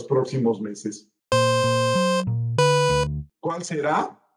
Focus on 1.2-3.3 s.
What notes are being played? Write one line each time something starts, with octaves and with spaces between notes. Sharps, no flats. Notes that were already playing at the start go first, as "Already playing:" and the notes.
A#2 C5
A#2
F#3
A#2
D3 B4
D2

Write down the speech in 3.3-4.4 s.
¿Cuál será?